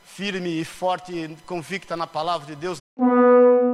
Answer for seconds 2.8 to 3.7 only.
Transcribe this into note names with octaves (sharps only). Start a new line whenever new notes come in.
B3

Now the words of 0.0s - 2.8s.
firme e forte, convicta na palavra de Deus.